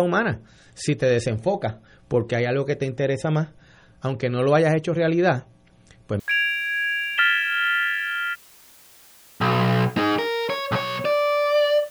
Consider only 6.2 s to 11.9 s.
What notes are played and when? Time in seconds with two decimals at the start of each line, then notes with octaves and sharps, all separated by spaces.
6.28 G#6 D7 F7
7.18 F6 A6 B6 E7 G7
9.41 B1
9.98 D#4 G#4
10.19 A#4
10.50 C#5
10.72 B1 C#5
11.05 D5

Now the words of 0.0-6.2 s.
humana si te desenfocas porque hay algo que te interesa más, aunque no lo hayas hecho realidad, pues